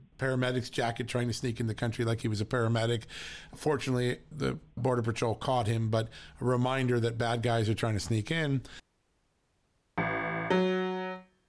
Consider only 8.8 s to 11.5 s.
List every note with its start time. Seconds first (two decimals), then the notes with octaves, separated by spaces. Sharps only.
9.98 A1
10.50 F#3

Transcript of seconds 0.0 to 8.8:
paramedic's jacket trying to sneak in the country like he was a paramedic. Fortunately, the Border Patrol caught him, but a reminder that bad guys are trying to sneak in.